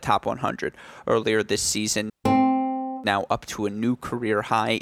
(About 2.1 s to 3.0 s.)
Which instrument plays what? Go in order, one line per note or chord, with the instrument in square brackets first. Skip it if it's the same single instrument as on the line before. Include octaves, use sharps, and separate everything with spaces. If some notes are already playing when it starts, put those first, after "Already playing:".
[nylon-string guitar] C4